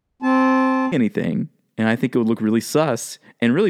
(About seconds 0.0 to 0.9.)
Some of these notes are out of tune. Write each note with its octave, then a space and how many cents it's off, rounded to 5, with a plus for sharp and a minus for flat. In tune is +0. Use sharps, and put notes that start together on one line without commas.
C4 +0 A5 -25